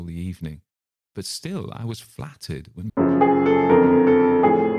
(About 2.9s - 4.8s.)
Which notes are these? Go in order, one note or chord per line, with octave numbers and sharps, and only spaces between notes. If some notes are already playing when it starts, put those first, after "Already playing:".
F#2 C#3 F3
G#4
A4
F2 D3 F3 A#4
A4
A2 F3 G#4